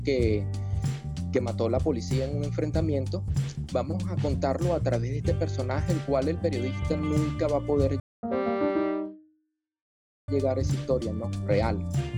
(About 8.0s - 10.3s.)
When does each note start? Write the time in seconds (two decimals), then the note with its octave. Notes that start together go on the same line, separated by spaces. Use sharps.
8.23 A#3
8.31 G3 C4
8.46 A#3
8.61 D4
8.75 D#4